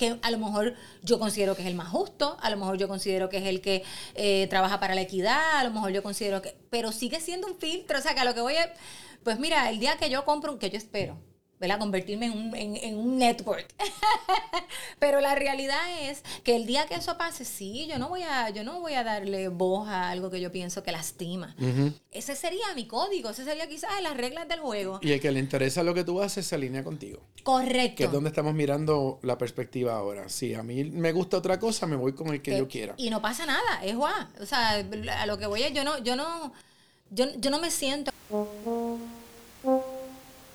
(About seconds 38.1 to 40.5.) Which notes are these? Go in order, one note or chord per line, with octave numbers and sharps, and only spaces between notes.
G#3
A#3
C4